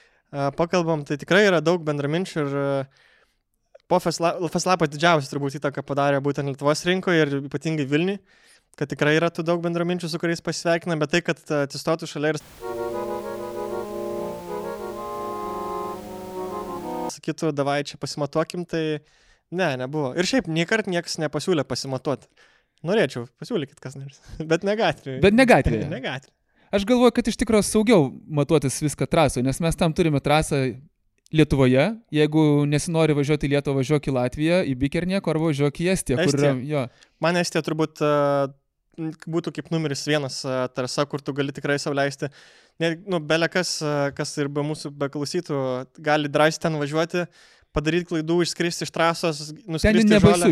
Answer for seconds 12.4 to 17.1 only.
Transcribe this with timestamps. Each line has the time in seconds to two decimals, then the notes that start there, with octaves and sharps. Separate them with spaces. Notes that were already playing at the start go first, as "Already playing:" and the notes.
12.62 A#2 F#4 A#4
12.76 F#4 A#4
12.92 G#3 G#4 B4
13.08 G#4 B4
13.23 A#2 A#4 C#5
13.39 G#4 B4
13.54 G#3 G#4 B4
13.70 F#4 A#4
13.85 A#2
14.16 F3
14.48 G#3 G#4 B4
14.63 A#4 C#5
14.79 A#2 F#4 A#4
14.95 F4 G#4
15.10 G#2
15.42 F#3
15.73 G#2
16.04 F#3
16.35 G#2 D#4 F#4
16.50 F4 G#4
16.66 F3 C#4 F4
16.82 B3 D#4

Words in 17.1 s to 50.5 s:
sakytų, davai čia pasimatuokim, tai ne, nebuvo. Ir šiaip niekart niekas nepasiūlė pasimatuoti. Norėčiau, pasiūlykit kas nors, bet ne gatvėje. Bet ne gatvėje. Ne gatvėje. Aš galvoju, kad iš tikrųjų saugiau matuotis viską trasoje, nes mes tam turime trasą Lietuvoje. Jeigu nesinori važiuoti į Lietuvą, važiuok į Latviją, į Bikernieko arba važiuok į Estiją, kur yra... Jo. Man Estija turbūt n- būtų kaip numeris vienas a, trasa, kur tu gali tikrai sauliaisti. Ne, nu, belekas, a, kas ir be mūsų beklausytų, gali drąsiai ten važiuoti, padaryti klaidų, išskristi iš trasos, Ten nuskristi į nebaisu žolę.